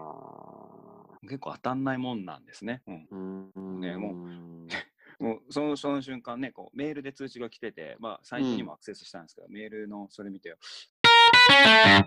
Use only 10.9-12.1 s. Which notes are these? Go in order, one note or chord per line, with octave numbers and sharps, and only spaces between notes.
A#4
B4
C#4
A3
G2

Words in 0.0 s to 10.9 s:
結構当たんないもんなんですね。うん。ねもう。もうそのその瞬間ね、こうメールで通知が来てて、まあ、サイトにもアクセスしたんですけど、メールのそれ見て、